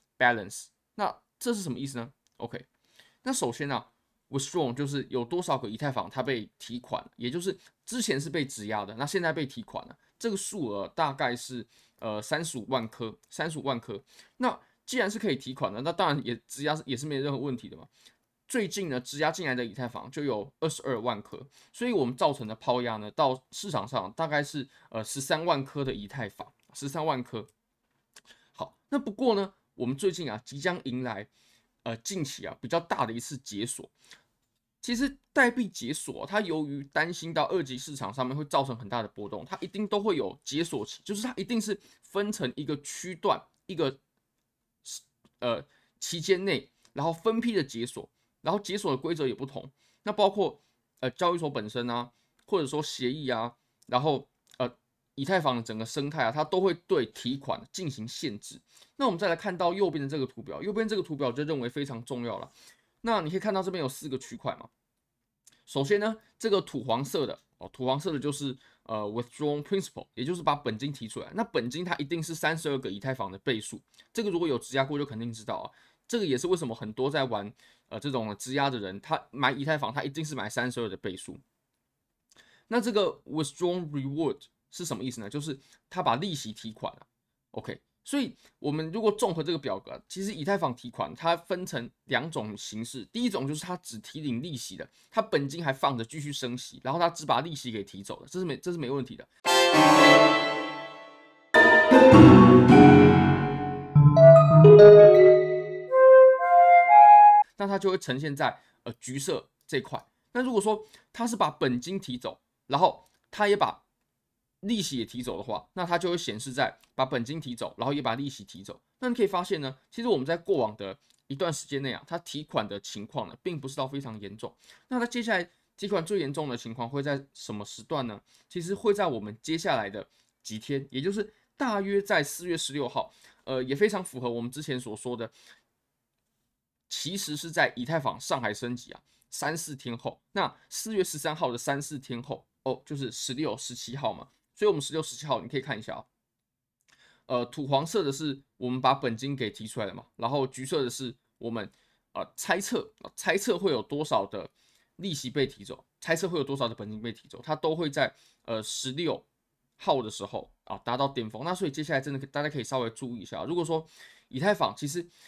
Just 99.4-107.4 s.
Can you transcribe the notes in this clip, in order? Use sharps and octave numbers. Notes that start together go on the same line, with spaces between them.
F4 G4 C5 A5
F#2 D3 C4 D#4 B4 C#5 G5
D4 E4 A4 C5 E5
A#4 D#5 B5 A6
C4 B4 C5 A5
B1 G2 D#4 C#6 E6 F7
B2
F#1 D3 G#4 F#5 D7
D3
E5
D#6
D#3
G#4
D#5
F#4
B6
C5
F5
G#5